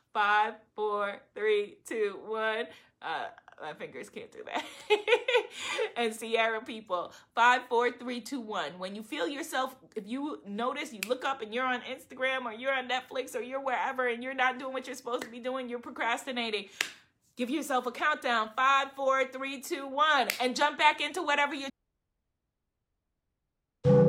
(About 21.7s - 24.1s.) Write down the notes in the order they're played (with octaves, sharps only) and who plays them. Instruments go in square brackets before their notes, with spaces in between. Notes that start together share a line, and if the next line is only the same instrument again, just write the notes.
[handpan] C#3 E3 G3 [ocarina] B4